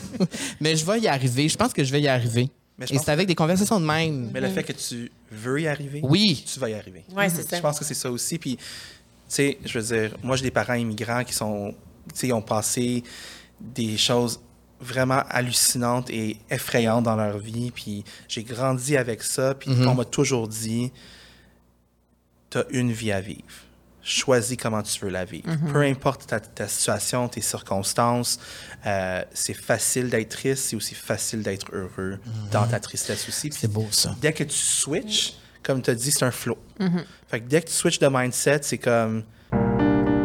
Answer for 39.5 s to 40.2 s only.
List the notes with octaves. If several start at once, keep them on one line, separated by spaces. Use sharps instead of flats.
C2 A#2 G3 A#3
D4
D4